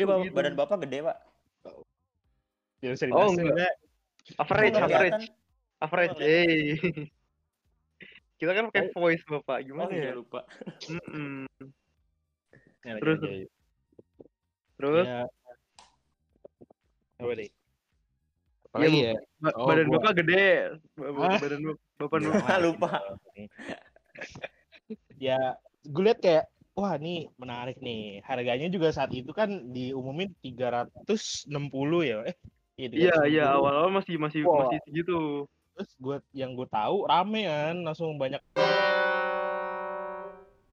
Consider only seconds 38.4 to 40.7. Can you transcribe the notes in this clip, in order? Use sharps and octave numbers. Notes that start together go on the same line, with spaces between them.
F#3 G3 C5